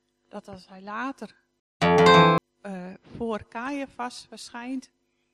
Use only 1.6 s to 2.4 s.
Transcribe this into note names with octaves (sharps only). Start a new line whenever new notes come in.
F2
F2
C5
E3